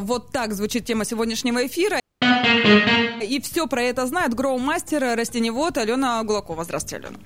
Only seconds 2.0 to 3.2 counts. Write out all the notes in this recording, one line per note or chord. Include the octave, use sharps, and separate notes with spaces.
B3
A#3
G#3
A#3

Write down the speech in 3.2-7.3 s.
И все про это знает гроу-мастер, растеневод Алена Гулакова. Здравствуйте, Алена.